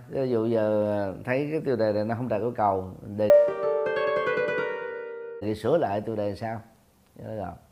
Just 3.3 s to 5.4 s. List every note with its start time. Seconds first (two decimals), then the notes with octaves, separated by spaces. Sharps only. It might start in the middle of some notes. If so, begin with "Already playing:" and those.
Already playing: A#4 D5
3.48 G4
3.63 A4
3.86 C5
3.96 C#5
4.07 C#5
4.16 C5
4.26 B4
4.37 B4
4.48 B4
4.58 A#4